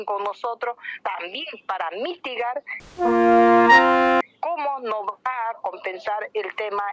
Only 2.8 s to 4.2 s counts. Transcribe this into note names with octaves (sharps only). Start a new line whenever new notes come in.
A#3 F4
C4 F4 A#5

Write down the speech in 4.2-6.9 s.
cómo nos va a compensar el tema